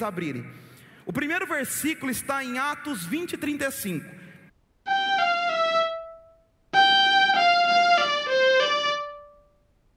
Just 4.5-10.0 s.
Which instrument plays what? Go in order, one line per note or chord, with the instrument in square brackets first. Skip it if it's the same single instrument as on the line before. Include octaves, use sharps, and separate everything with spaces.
[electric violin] G5
F5
E5
G5
F5
F5
D5
C5
D5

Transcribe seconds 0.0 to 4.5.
abrirem. O primeiro versículo está em Atos 20, 35